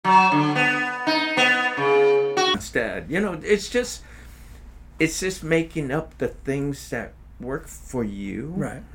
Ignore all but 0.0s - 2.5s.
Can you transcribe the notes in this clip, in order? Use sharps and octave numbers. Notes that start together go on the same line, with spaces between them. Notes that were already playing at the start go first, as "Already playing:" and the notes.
F#3
D3
B3
D#4
B3
C#3
F#4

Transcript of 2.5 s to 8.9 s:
instead. You know, it's just it's just making up the things that work for you Right.